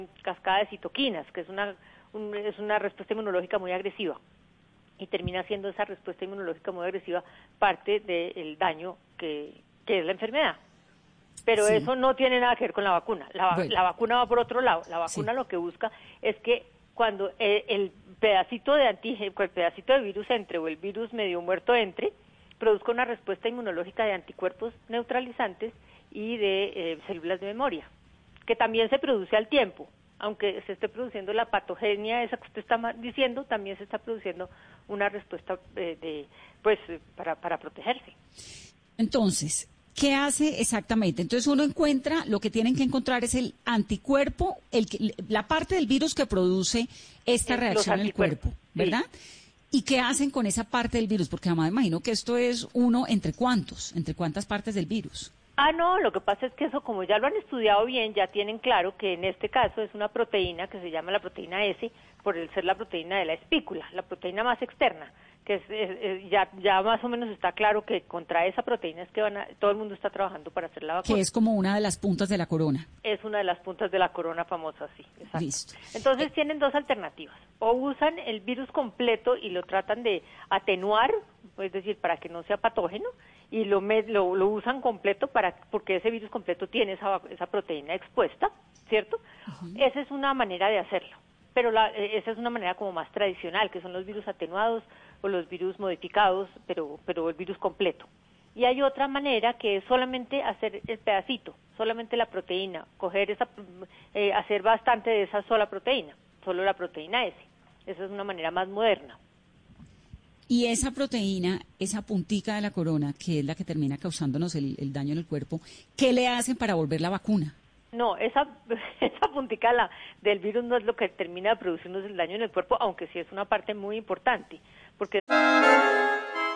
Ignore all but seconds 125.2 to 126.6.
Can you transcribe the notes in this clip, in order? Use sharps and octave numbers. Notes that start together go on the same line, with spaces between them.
C4 D#4 C5 E5 F5 G#5
C4 C#4 A4 F5 C#6 F6
G#4
E4 C6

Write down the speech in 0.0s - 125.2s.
cascada de citoquinas, que es una, un- es una respuesta inmunológica muy agresiva y termina siendo esa respuesta inmunológica muy agresiva parte del daño que, que es la enfermedad. Pero Sí. eso no tiene nada que ver con la vacuna. La, Bueno. la vacuna va por otro lado. La vacuna Sí. lo que busca es que cuando eh, el pedacito de antígeno, el pedacito de virus entre o el virus medio muerto entre, produzca una respuesta inmunológica de anticuerpos neutralizantes y de eh, células de memoria, que también se produce al tiempo. Aunque se esté produciendo la patogenia esa que usted está diciendo, también se está produciendo una respuesta eh, de, pues, eh, para, para protegerse. Entonces, ¿qué hace exactamente? Entonces uno encuentra, lo que tienen que encontrar es el anticuerpo, el la parte del virus que produce esta Eh, reacción en el cuerpo, sí. ¿verdad? ¿Y qué hacen con esa parte del virus? Porque además imagino que esto es uno entre cuántos, entre cuántas partes del virus. Ah, no, lo que pasa es que eso, como ya lo han estudiado bien, ya tienen claro que en este caso es una proteína que se llama la proteína S, por el ser la proteína de la espícula, la proteína más externa, que es, es- es- ya, ya más o menos está claro que contra esa proteína es que van a, todo el mundo está trabajando para hacer la vacuna. que es como una de las puntas de la corona. Es una de las puntas de la corona famosa, sí. Exacto. Listo. Entonces tienen dos alternativas. O usan el virus completo y lo tratan de atenuar, es decir, para que no sea patógeno, y lo, lo, lo usan completo para porque ese virus completo tiene esa, esa proteína expuesta, ¿cierto? Esa es una manera de hacerlo. Pero la- eh, esa es una manera como más tradicional, que son los virus atenuados o los virus modificados, pero, pero el virus completo. Y hay otra manera que es solamente hacer el pedacito, solamente la proteína, coger esa, eh, hacer bastante de esa sola proteína, solo la proteína S. Esa es una manera más moderna. Y esa proteína, esa puntica de la corona, que es la que termina causándonos el, el daño en el cuerpo, ¿qué le hacen para volver la vacuna? No, esa, esa puntica la, del virus no es lo que termina de producirnos el daño en el cuerpo, aunque sí es una parte muy importante, porque